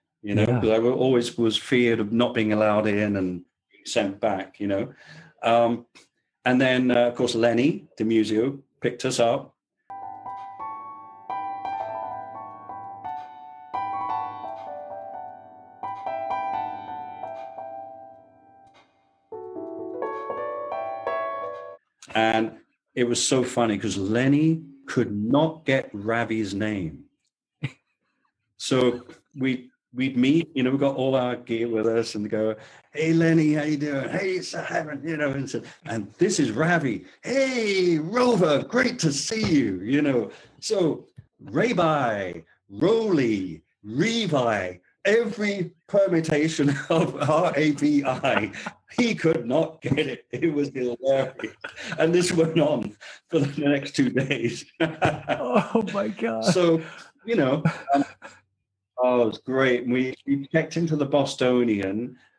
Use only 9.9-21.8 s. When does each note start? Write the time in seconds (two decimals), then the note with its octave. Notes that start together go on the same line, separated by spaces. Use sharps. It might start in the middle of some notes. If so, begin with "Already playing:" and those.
Already playing: G5 B5
10.02 F#5 A5
10.26 G5 B5
10.60 A5 C#6
11.30 G5 B5
11.65 G5
11.73 A5
11.80 E5 G5
11.89 A5
11.95 B5
12.02 F#5 A5
12.11 G5 B5
12.35 A5 C#6
12.69 G5 B5
13.04 F#5 A5
13.74 G5 B5
13.93 C#6
14.01 B5
14.09 F#5 A5
14.44 E5 G5
14.67 D5 F#5
14.90 E5 G5
15.14 F#5 A5
15.83 G5 B5
16.06 E5 G5
16.30 G5 B5
16.53 F#5 A5
16.88 F#5 A5
17.23 E5 G5
17.57 E5 G5
19.32 F#4 A4
19.55 E4 G4
19.79 F#4 A4
19.94 B4
20.02 A4 C#5
20.30 C#5
20.37 B4 D5
20.72 E5 G5
21.07 C#5 E5
21.41 B4 D5